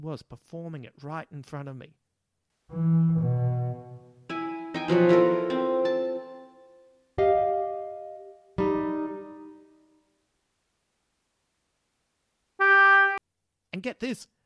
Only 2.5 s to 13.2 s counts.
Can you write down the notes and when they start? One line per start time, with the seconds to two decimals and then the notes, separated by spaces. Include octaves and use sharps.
2.71 E3
3.20 B2
4.29 E4 G#5
4.74 D#4 G5 G#5
4.88 B2 F3 F#3 F#4
5.09 E4 F4 A4 A#4
5.50 C4
5.85 A5
7.18 G4 D#5 F5
8.58 G3 D#4
12.61 G4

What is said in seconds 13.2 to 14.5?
And get this,